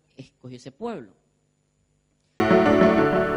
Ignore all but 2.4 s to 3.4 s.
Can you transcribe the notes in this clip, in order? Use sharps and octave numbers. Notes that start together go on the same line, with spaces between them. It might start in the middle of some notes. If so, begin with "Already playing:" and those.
Already playing: A2 F#4
F#3 A3
A2 D4
F#3 A3
D3
F#3 A3